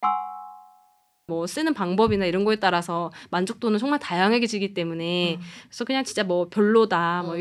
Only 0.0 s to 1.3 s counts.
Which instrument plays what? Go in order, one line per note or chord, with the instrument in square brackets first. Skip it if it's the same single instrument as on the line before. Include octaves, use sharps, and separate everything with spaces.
[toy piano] F#5 G#5 C6 C#6 E6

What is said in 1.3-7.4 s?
뭐 쓰는 방법이나 이런 거에 따라서 만족도는 정말 다양하게 지기 때문에 음. 그래서 그냥 진짜 뭐 별로다 뭐 음.